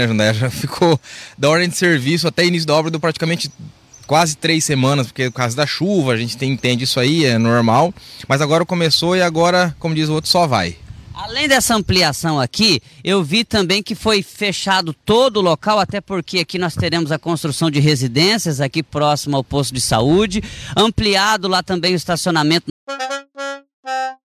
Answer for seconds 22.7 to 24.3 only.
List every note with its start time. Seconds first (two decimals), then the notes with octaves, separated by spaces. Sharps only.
22.88 C#4
22.99 C4
23.10 C#4
23.37 C#4
23.86 C4